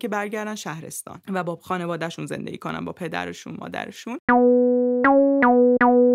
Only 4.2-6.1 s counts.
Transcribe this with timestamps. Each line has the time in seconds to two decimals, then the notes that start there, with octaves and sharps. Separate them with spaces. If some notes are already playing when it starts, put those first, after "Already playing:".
4.29 B3
5.04 C#4
5.42 B3
5.81 B3